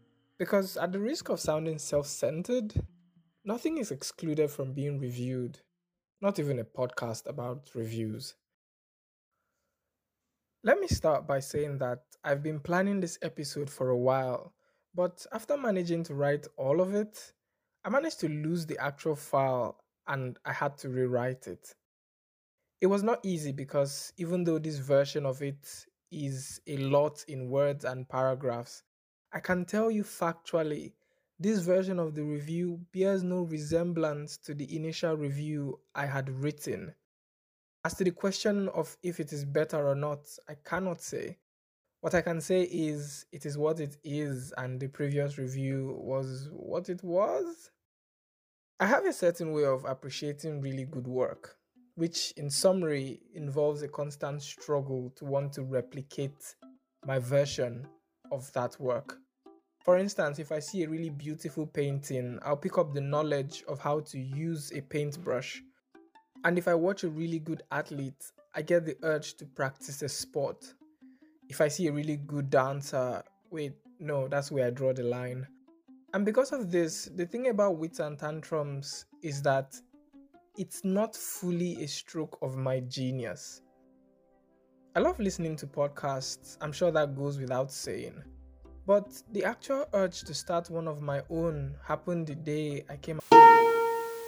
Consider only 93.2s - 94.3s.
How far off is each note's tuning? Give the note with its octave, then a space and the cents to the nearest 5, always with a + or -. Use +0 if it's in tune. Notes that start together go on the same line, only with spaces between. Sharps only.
A#4 -20